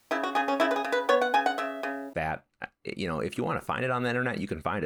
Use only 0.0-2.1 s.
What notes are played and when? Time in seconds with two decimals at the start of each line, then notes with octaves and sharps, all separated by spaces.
0.11 C#3 E4
0.23 F#4
0.35 C#3 G#4
0.48 C#4
0.60 C#3 E4
0.71 B4
0.76 G#4
0.84 C#3
0.92 B4
1.09 B3 C#5
1.21 F#5
1.34 C#3 G#5
1.46 F#5
1.58 C#3 E5
1.83 C#3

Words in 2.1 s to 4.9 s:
that. Uh, you know, if you want to find it on the internet, you can find